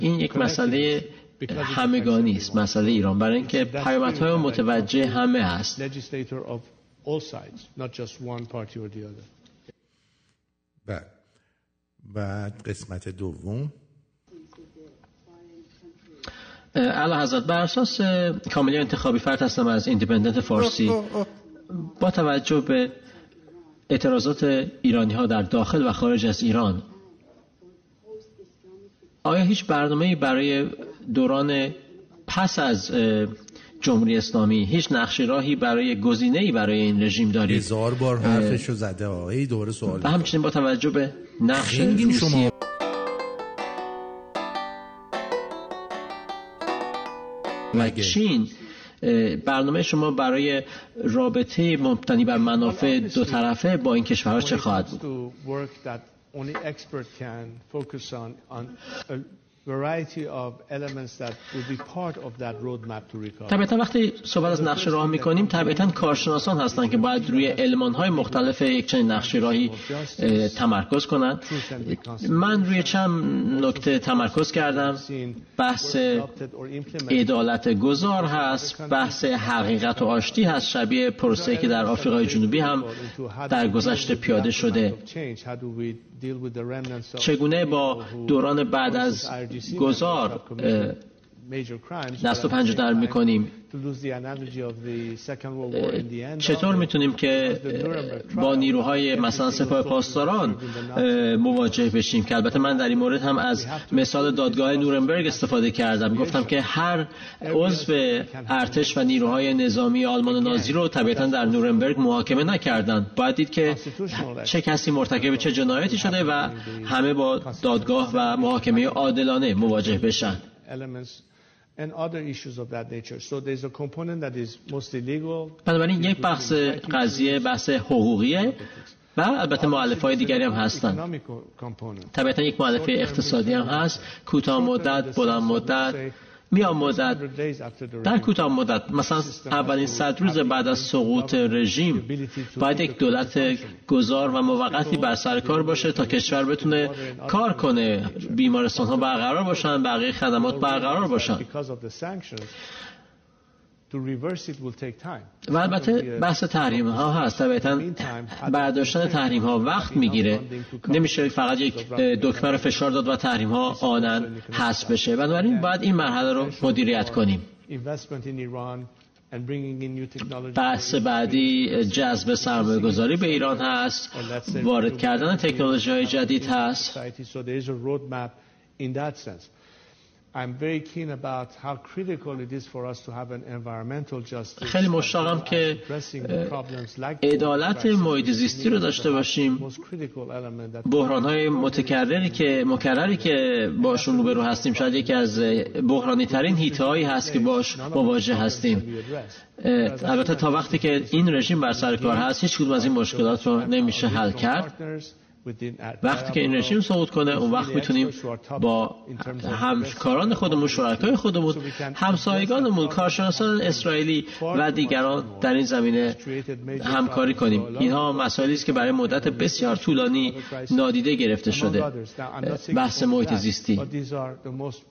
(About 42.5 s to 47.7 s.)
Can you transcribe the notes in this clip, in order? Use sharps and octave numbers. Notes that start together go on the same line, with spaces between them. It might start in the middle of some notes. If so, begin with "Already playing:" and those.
Already playing: G3 C4
D5
E3 G3 B3 D4 E5
D5
C5
C5
A4
F#3 B3 D4 G4
F#4
G3 B3 D4 E4
G4
F#3 A3 C4 A4
B4
E4
F#4
F#3 A3 D4 F#4
G4
G4
E4
E3 B3 D4 F#4
F#4
G4
B4
F#3 B3 D4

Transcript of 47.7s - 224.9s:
و چین برنامه شما برای رابطه مبتنی بر منافع دو طرفه با این کشورها چه خواهد بود؟ طبیعتا وقتی صحبت از نقشه راه می‌کنیم طبیعتا کارشناسان هستند که باید روی علمان های مختلف یک چنین نقشه راهی تمرکز کنند. من روی چند نکته تمرکز کردم. بحث عدالت گذار هست بحث حقیقت و آشتی هست. شبیه پروسه که در آفریقای جنوبی هم در گذشته پیاده شده. چگونه با دوران بعد از گذار دست و پنجه در می‌کنیم. چطور می‌تونیم که با نیروهای مثلا سپاه پاسداران مواجه بشیم. که البته من در این مورد هم از مثال دادگاه نورنبرگ استفاده کردم. گفتم که هر عضو ارتش و نیروهای نظامی آلمان نازی رو طبیعتا در نورنبرگ محاکمه نکردند باید دید که چه کسی مرتکب چه جنایتی شده و همه با دادگاه و محاکمه عادلانه مواجه بشن. And other issues of that nature. So there's a component that is mostly legal. بنابراین یک بحث قضیه بحث حقوقیه و البته معلف های دیگری هم هستن. طبیعتا یک معلفه اقتصادی هم هست. کوتاه مدت بلند مدت. مدت در کوتاه مدت. مثلا اولین صد روز بعد از سقوط رژیم باید یک دولت گذار و موقتی بر سر کار باشه تا کشور بتونه کار کنه. بیمارستان ها برقرار باشن بقیه خدمات برقرار باشن. و البته بحث تحریم ها هست. طبیعتا برداشتن تحریم ها وقت می‌گیره. نمیشه فقط یک دکمه رو فشار داد و تحریم ها آنن حذف بشه. بنابراین باید این مرحله رو مدیریت کنیم. بحث بعدی جذب سرمایه گذاری به ایران هست. وارد کردن تکنولوژی های جدید هست. خیلی مشتاقم که عدالت محیط زیستی رو داشته باشیم. بحران های متکرری که مکرری که باشون روبرو هستیم شاید یکی از بحرانی ترین هیته هایی هست که باش مواجه هستیم. البته تا وقتی که این رژیم بر سر کار هست هیچ کدوم از این مشکلات رو نمیشه حل کرد. وقتی که این رژیم سقوط کنه اون وقت می‌تونیم با همکاران خودمون شرکای خودمون همسایگانمون کارشناسان اسرائیلی و دیگران در این زمینه همکاری کنیم. اینها مسائلی است که برای مدت بسیار طولانی نادیده گرفته شده. بحث محیط زیستی.